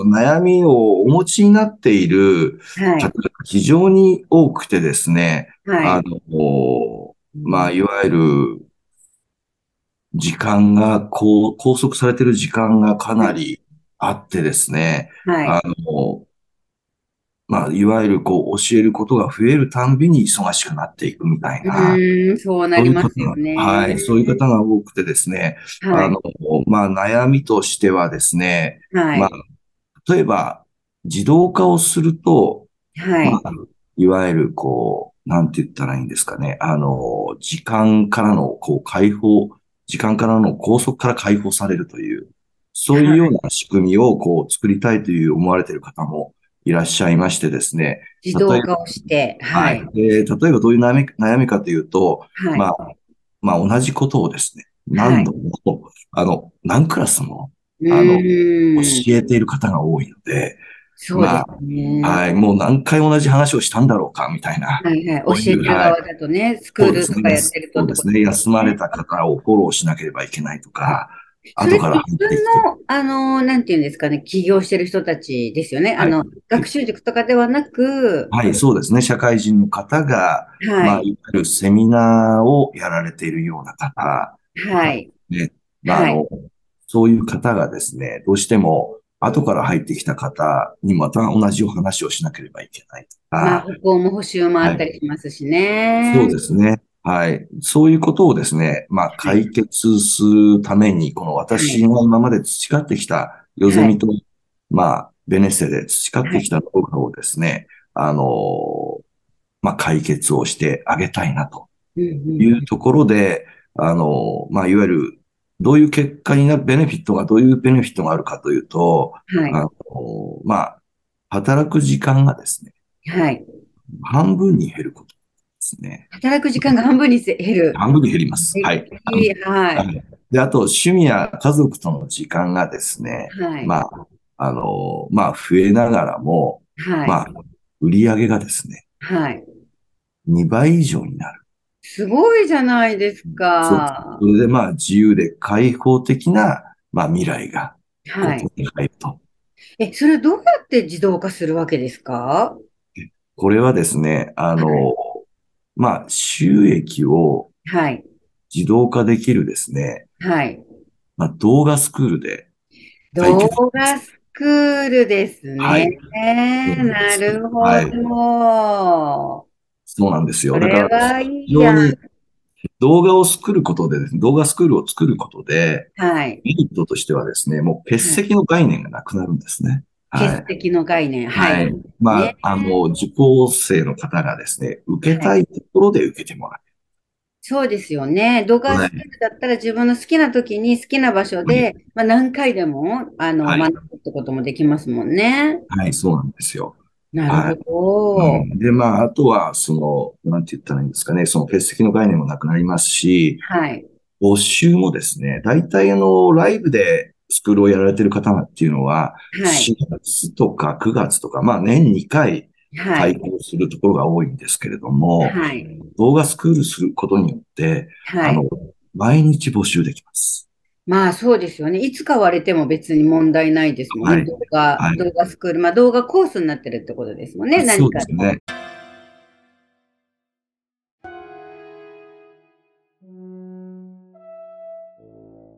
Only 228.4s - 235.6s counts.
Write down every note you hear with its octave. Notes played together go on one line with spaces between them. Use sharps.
B3 E4 F4 C5 D5
D#3 E4 F4 G#4 F#5
F#3
E5
A1